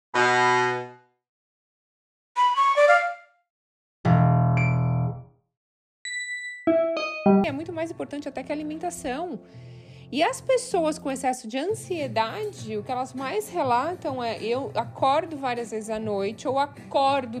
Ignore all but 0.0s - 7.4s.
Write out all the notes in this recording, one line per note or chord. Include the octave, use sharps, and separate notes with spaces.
B2
B5
C#6
D5
F5
E1
D7
B6
E4
D#5
G3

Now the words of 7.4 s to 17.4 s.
é muito mais importante até que a alimentação. E as pessoas com excesso de ansiedade, o que elas mais relatam é: eu acordo várias vezes à noite, ou acordo